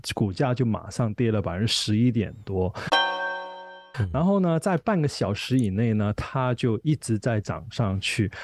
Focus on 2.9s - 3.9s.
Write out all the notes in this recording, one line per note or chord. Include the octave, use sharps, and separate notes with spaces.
F#3 G5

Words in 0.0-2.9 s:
股价就马上跌了百分之十一点多。